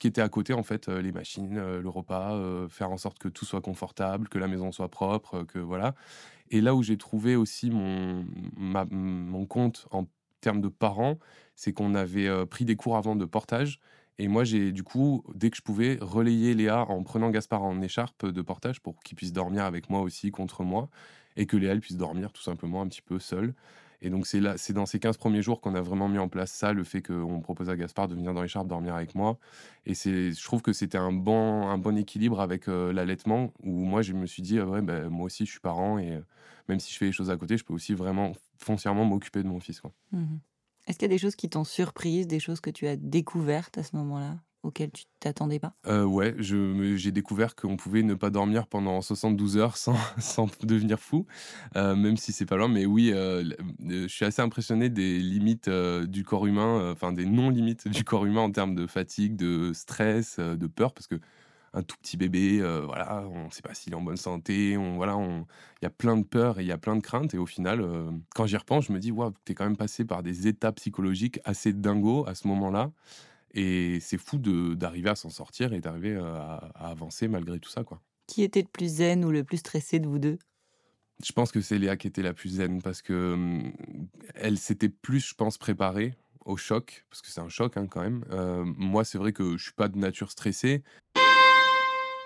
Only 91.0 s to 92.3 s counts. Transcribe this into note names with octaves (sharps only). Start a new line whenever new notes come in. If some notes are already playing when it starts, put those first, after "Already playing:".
C5